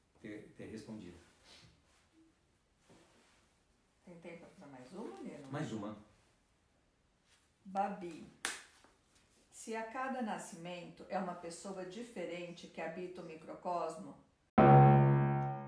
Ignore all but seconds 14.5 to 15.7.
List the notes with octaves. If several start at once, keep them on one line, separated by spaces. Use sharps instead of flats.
C#2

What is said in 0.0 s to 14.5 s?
ter, ter respondido. Tem tempo para mais uma, Nino? Mais uma. Babi. Se a cada nascimento é uma pessoa diferente que habita o microcosmo,